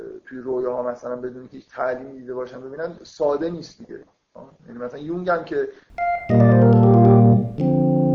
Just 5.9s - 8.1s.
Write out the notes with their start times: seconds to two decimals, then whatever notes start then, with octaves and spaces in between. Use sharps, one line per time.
5.98 F5
6.29 A#2 G3 A#3 D#5
6.40 D5
6.52 C5
6.62 A#4
6.73 A4
6.83 G4
6.94 F4
7.05 G4
7.58 D3 F3 C4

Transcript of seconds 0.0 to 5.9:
توی رویاها مثلا بدون که تعلیم دیده باشن ببینن ساده نیست دیگه. یعنی مثلا یونگ هم که